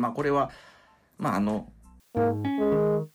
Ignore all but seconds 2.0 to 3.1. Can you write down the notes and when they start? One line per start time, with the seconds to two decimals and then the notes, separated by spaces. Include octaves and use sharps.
2.16 G#2 A#3
2.45 C#4
2.59 G#3
2.72 D#3